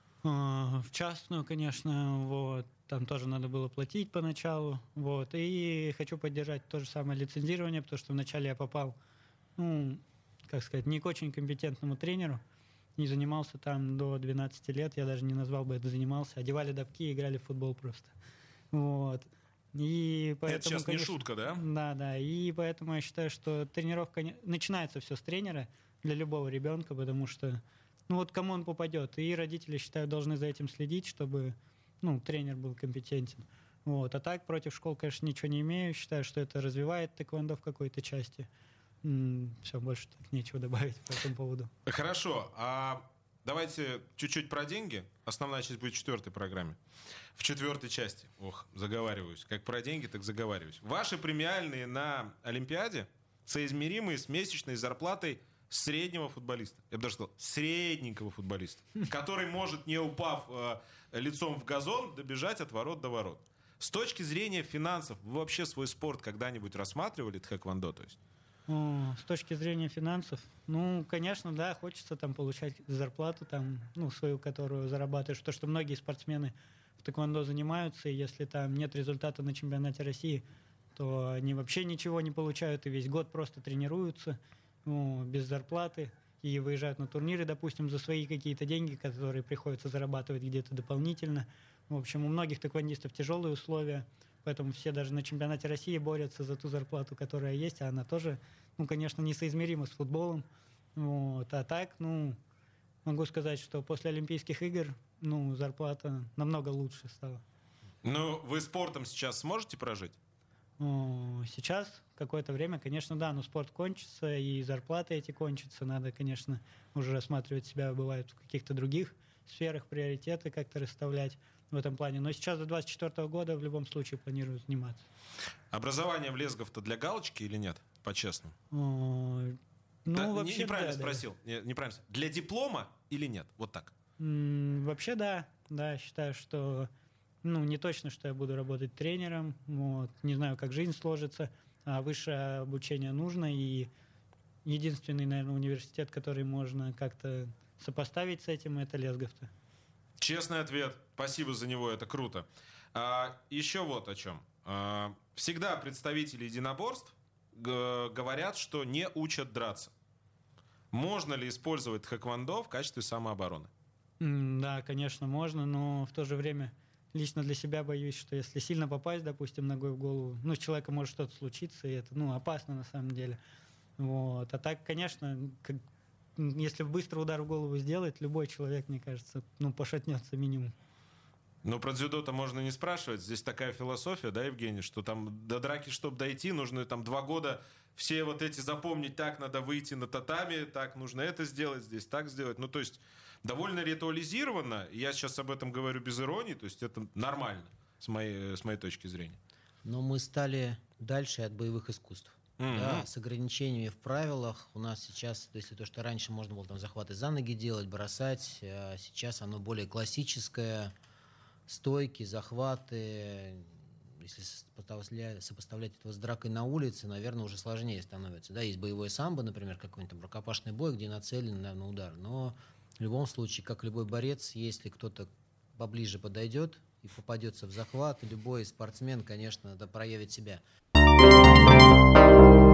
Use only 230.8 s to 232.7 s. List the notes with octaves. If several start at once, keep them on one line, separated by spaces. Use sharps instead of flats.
D2 A#5
D6
C3 G3 C6
C6
D2 A#5
C6
C3 G3 D6
C6
C2
C3 D#3 G3
C2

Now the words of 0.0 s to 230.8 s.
А, в частную, конечно, вот. Там тоже надо было платить поначалу, вот. И хочу поддержать то же самое лицензирование, потому что вначале я попал, ну, как сказать, не к очень компетентному тренеру, не занимался там до 12 лет, я даже не назвал бы это занимался, одевали допки и играли в футбол просто. Вот. И поэтому, это сейчас конечно, не шутка, да? Да, да. И поэтому я считаю, что тренировка начинается все с тренера для любого ребенка, потому что ну вот кому он попадет. И родители, считаю, должны за этим следить, чтобы ну, тренер был компетентен. Вот. А так против школ, конечно, ничего не имею. Считаю, что это развивает тэквондо в какой-то части. Все, больше так нечего добавить по этому поводу. Хорошо. А давайте чуть-чуть про деньги. Основная часть будет в четвертой программе. В четвертой части. Ох, заговариваюсь. Как про деньги, так заговариваюсь. Ваши премиальные на Олимпиаде соизмеримые с месячной зарплатой среднего футболиста. Я бы даже сказал, средненького футболиста. Который может, не упав э, лицом в газон, добежать от ворот до ворот. С точки зрения финансов, вы вообще свой спорт когда-нибудь рассматривали, тхэквондо, то есть? С точки зрения финансов, ну, конечно, да, хочется там получать зарплату, там, ну, свою, которую зарабатываешь. То, что многие спортсмены в тэквондо занимаются, и если там нет результата на чемпионате России, то они вообще ничего не получают, и весь год просто тренируются ну, без зарплаты и выезжают на турниры, допустим, за свои какие-то деньги, которые приходится зарабатывать где-то дополнительно. В общем, у многих тэквондистов тяжелые условия, поэтому все даже на чемпионате России борются за ту зарплату, которая есть, а она тоже, ну, конечно, несоизмерима с футболом. Вот. А так, ну, могу сказать, что после Олимпийских игр, ну, зарплата намного лучше стала. Ну, вы спортом сейчас сможете прожить? Сейчас какое-то время, конечно, да, но спорт кончится, и зарплаты эти кончатся. Надо, конечно, уже рассматривать себя, бывает, в каких-то других сферах, приоритеты как-то расставлять в этом плане. Но сейчас до 2024 года в любом случае планирую заниматься. Образование в Лезгов-то для галочки или нет, по-честному? Ну, да, вообще, неправильно да, спросил. Да. Неправильно. Для диплома или нет? Вот так. Вообще да. Да, считаю, что ну, не точно, что я буду работать тренером. Вот. Не знаю, как жизнь сложится. А высшее обучение нужно. И единственный, наверное, университет, который можно как-то сопоставить с этим, это Лесговта. Честный ответ. Спасибо за него, это круто. А, еще вот о чем. А, всегда представители единоборств говорят, что не учат драться. Можно ли использовать хэквондо в качестве самообороны? Да, конечно, можно, но в то же время лично для себя боюсь, что если сильно попасть, допустим, ногой в голову, ну, с человеком может что-то случиться, и это, ну, опасно на самом деле. Вот. А так, конечно, как, если быстро удар в голову сделать, любой человек, мне кажется, ну, пошатнется минимум. Ну, про дзюдо-то можно не спрашивать. Здесь такая философия, да, Евгений, что там до драки, чтобы дойти, нужно там два года все вот эти запомнить, так надо выйти на татами, так нужно это сделать, здесь так сделать. Ну, то есть довольно ритуализировано. Я сейчас об этом говорю без иронии, то есть это нормально с моей, с моей точки зрения. Но мы стали дальше от боевых искусств. Mm-hmm. Да, с ограничениями в правилах. У нас сейчас, если то, что раньше можно было там захваты за ноги делать, бросать, а сейчас оно более классическое, стойки, захваты. Если сопоставлять это с дракой на улице, наверное, уже сложнее становится. Да, есть боевой самбо, например, какой-нибудь там рукопашный бой, где нацелен на удар. Но в любом случае, как любой борец, если кто-то поближе подойдет и попадется в захват, любой спортсмен, конечно, да, проявит себя.